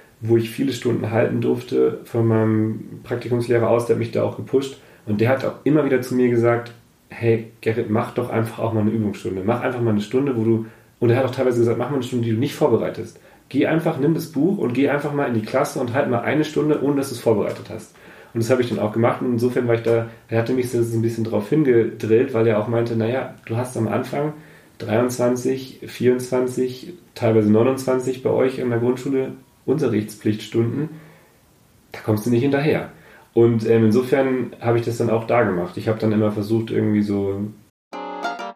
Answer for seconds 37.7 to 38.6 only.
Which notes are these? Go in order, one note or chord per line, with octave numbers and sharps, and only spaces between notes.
F#3 C4 D4 G#4
B3 F5 A#5
G3 A#3 A4 A#4